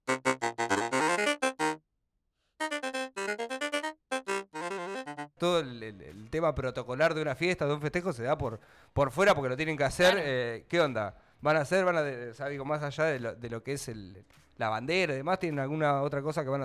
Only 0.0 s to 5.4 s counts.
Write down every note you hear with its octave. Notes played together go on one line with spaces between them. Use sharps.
C3
C3
A#2
A#2
G2
G#2
A#2
C3
D#3
F3
G#3
D4
C4
D#3
D#4
D4
C4
C4
G3
G#3
A#3
C4
D4
D4
D#4
C4
G3
D#3
F3
G3
F3
G3
C4
D3
D3